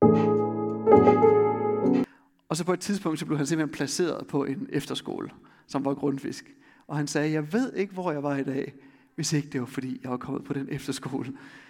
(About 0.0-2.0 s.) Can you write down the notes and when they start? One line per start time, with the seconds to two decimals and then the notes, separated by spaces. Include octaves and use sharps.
0.02 A2 E3 A3 D4 G#4
0.86 A4
0.92 A2 F#3 B3 D4 G#4
1.07 G#4
1.22 A4
1.82 C#3 F#3 B3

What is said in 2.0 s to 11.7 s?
Og så på et tidspunkt, så blev han simpelthen placeret på en efterskole, som var grundfisk. Og han sagde, jeg ved ikke, hvor jeg var i dag, hvis ikke det var, fordi jeg var kommet på den efterskole.